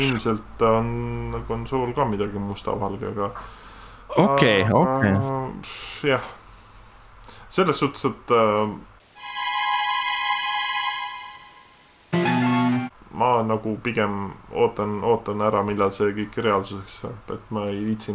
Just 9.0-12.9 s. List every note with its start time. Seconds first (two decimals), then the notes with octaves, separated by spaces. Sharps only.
9.14 G#5 B5 C6
12.14 F3 G3 E5
12.25 B2 G#5 A5
12.42 F5 A5 C#6
12.72 G5